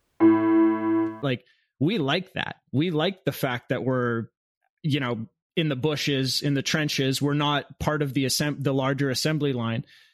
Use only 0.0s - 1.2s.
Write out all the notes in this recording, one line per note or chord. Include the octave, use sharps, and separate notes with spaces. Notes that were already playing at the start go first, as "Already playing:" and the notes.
A2